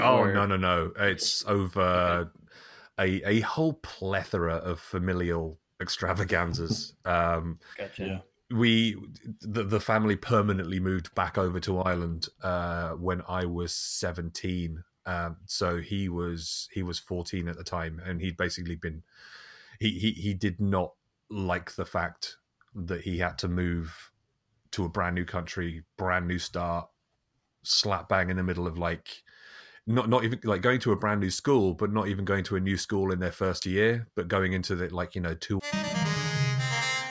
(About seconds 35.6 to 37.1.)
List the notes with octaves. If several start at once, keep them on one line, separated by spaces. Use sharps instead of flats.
D4
G3 D#4
G3 D4
F3 A#3
D#3 G#3
D3
C3
C4
A#3
C4